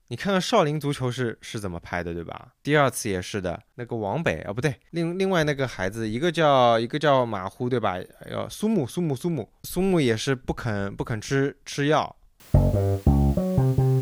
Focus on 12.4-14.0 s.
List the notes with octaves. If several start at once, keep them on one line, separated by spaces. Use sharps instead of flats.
F#1
G2
C#2
F#3
C3
C3